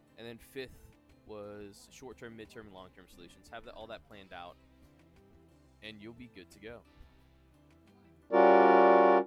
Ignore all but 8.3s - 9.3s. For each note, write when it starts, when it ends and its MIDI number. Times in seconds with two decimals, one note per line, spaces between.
8.31 9.18 55
8.31 9.18 61
8.31 9.18 65
8.31 9.18 66
8.31 9.18 70
8.31 9.18 74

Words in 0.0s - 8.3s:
And then fifth was short-term, mid-term, and long-term solutions. Have that all that planned out, and you'll be good to go.